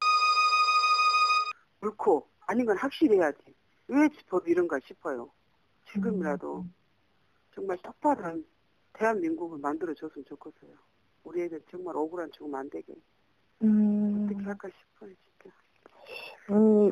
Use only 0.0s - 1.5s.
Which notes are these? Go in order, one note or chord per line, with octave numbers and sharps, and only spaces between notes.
D#6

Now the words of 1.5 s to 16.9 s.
물고 아닌 건 확실해야지. 왜법 이런가 싶어요. 지금이라도 음. 정말 똑바른 대한민국을 만들어줬으면 좋겠어요. 우리 애들 정말 억울한 죽음 안 되게 음. 어떻게 할까 싶어요. 음,